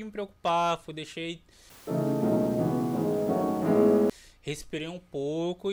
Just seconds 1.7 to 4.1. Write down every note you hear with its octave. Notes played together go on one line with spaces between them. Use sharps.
C#3 E3 A3 D#4 A4
C#2 B2 F#3 A3 D#4
C#3 E3 B3 F#4 B4
A1 G#2 D#3 G#3
F#2 D#3 A3 C#4 F#4
A1 A2 G#3 B3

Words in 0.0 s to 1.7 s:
de me preocupar, foi deixei.